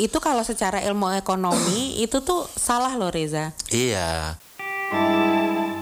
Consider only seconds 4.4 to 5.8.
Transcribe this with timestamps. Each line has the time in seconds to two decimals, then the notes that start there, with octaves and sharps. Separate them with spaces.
4.59 G4
4.91 G2 G#3 E4 G#4 A5 C6